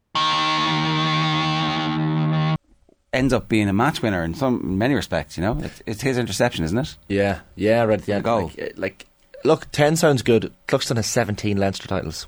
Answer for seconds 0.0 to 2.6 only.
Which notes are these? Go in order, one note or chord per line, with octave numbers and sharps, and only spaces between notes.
D#2 D#3